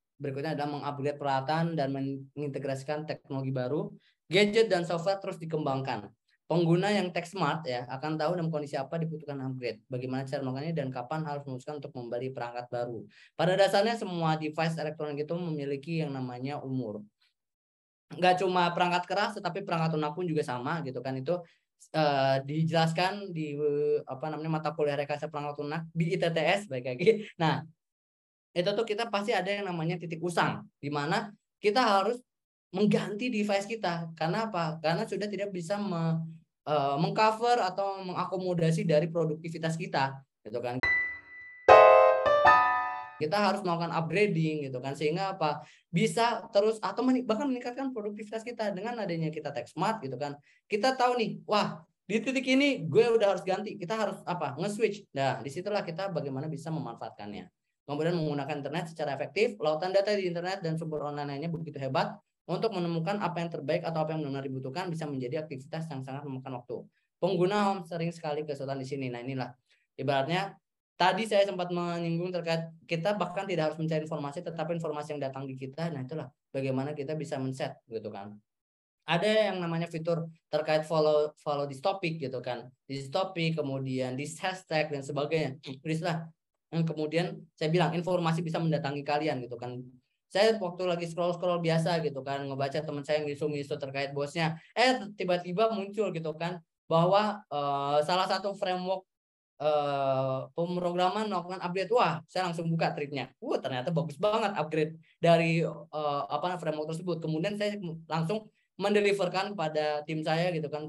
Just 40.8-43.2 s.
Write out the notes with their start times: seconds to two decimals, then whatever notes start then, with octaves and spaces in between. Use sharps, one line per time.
40.83 B6
41.68 A4 C5 D#5 E5 F#5 G#5
42.26 D5
42.45 F#5 A5 B5 D#6 A6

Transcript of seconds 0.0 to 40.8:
berikutnya adalah mengupgrade peralatan dan mengintegrasikan teknologi baru gadget dan software terus dikembangkan pengguna yang tech smart ya akan tahu dalam kondisi apa dibutuhkan upgrade bagaimana cara melakukannya dan kapan harus memutuskan untuk membeli perangkat baru pada dasarnya semua device elektronik itu memiliki yang namanya umur nggak cuma perangkat keras tetapi perangkat lunak pun juga sama gitu kan itu uh, dijelaskan di apa namanya mata kuliah rekayasa perangkat lunak di ITTS baik lagi. Nah, itu tuh kita pasti ada yang namanya titik usang di mana kita harus mengganti device kita. Karena apa? Karena sudah tidak bisa me, uh, mengcover atau mengakomodasi dari produktivitas kita gitu kan.